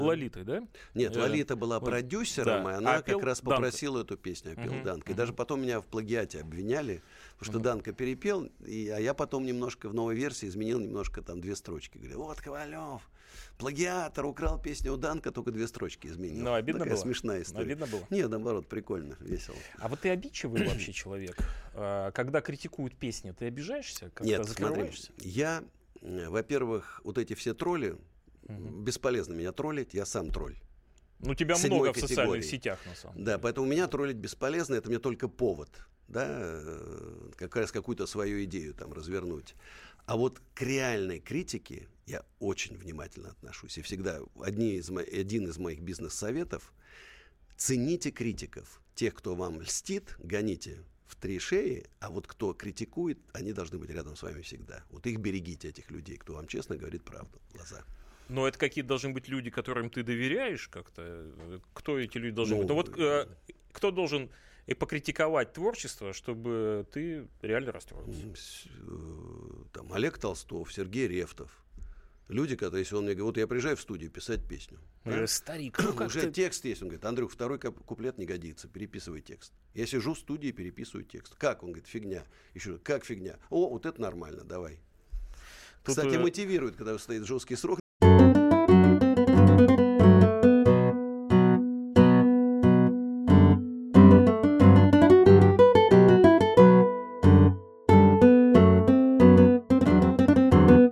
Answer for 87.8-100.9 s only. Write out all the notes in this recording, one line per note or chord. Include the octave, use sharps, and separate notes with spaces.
F#2 F#3 A4
C4
D4
E4
F#2 F#3 F#4
D4
C4
B3
C4
G2 D3 F#3 B3
C4
B3
C4
B3
G2 D3 F#3 A3
A3
B3
B2 F#3 B3
B2 F#3
B2 F#3 B3
B2 F#3
F#2 D3 G3
F#2 D3 G3 C4
B3
A3
D4
G2 D3 F#3 C4
D4
D4
E4
F#4
G2 D3 F#3 G4
G4
B4
A4
B2 F#3 G4
F#4
E4
A4
B2 F#3 B4
F#2 D3 G3
F#2 D3 G3 A4
B3
F#2 F#3 A3
C4
F#2 F#3 B3
B3
C4
C4
E2 D3 F#3 D4
C4
C4
D4
C4
E2 D3 F#3 C4
B3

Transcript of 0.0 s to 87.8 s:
Лолитой, да? Нет, Э, Лолита была вот, продюсером, да. и она А как раз Данка. попросила эту песню, а пел Мгм, Данка. И даже потом меня в плагиате обвиняли, потому что Данка перепел, и, а я потом немножко в новой версии изменил немножко там две строчки. Говорю, вот Ковалев, плагиатор, украл песню у Данка, только две строчки изменил. Ну, обидно Такая было? смешная история. Обидно было? Нет, наоборот, прикольно, весело. А вот ты обидчивый вообще человек? А, Когда критикуют песни, ты обижаешься? Нет, смотри, я, э, во-первых, вот эти все тролли, бесполезно меня троллить, я сам тролль. Ну, тебя много в социальных сетях, на самом деле. Да, поэтому меня троллить бесполезно, это мне только повод, да, э, как раз какую-то свою идею там развернуть. А вот к реальной критике я очень внимательно отношусь. И всегда одни из мо... один из моих бизнес-советов– цените критиков. Тех, кто вам льстит, гоните в три шеи, а вот кто критикует, они должны быть рядом с вами всегда. Вот их берегите, этих людей, кто вам честно говорит правду в глаза. Но это какие должны быть люди, которым ты доверяешь как-то? Кто эти люди должны ну, быть? Ну вот э, кто должен и покритиковать творчество, чтобы ты реально расстроился? Э, там Олег Толстов, Сергей Рефтов. Люди, которые, если он мне говорит, вот я приезжаю в студию писать песню. Да? Старик, ну как Уже ты... текст есть. Он говорит, Андрюх, второй куплет не годится, переписывай текст. Я сижу в студии, переписываю текст. Как? Он говорит, фигня. Еще как фигня? О, вот это нормально, давай. Тут... Кстати, э, мотивирует, когда стоит жесткий срок,